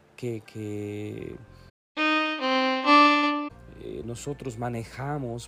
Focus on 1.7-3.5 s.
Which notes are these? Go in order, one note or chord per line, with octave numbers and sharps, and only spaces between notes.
D#4
C4
D4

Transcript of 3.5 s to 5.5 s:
eh, nosotros manejamos